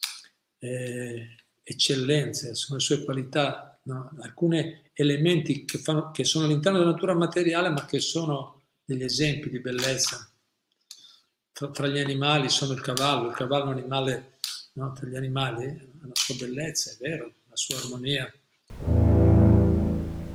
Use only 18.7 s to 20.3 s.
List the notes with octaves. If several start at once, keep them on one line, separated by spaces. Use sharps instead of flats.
A1 E2 A2 G3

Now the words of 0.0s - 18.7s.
eh, eccellenze, le sue qualità, no? alcuni elementi che, fanno, che sono all'interno della natura materiale ma che sono degli esempi di bellezza. Tra, gli animali sono il cavallo, il cavallo è un animale, no? tra gli animali ha la sua bellezza, è vero, la sua armonia,